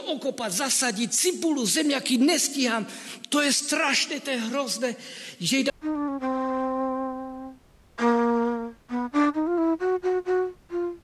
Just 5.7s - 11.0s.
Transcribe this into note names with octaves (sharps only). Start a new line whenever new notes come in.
D#4
D4
C#4
C4
A#3
B3
D4
D#4
F4
E4
F#4
F#4
F#4
F4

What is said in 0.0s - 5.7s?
okopať, zasadiť, cibulu, zemiaky, nestíham. To je strašné, to je hrozné. Jejda